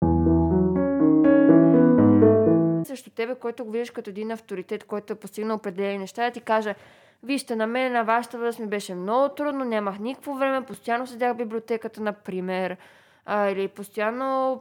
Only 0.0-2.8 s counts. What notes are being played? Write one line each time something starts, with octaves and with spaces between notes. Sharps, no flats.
E2
E3
F#3
C#4
D#3
C#4
E3
B3
G#2
A3
E3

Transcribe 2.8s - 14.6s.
срещу тебе, който го виждаш като един авторитет, който е постигнал определени неща, да ти каже, вижте, на мен на вашата възраст ми беше много трудно, нямах никакво време, постоянно седях в библиотеката, например, а, или постоянно